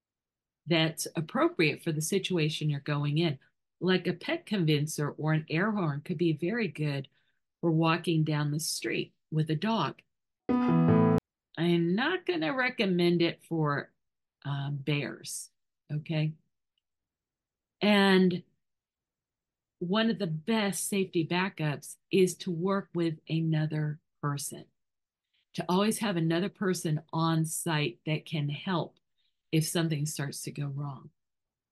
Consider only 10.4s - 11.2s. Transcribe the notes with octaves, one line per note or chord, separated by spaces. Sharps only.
B3
E3
A2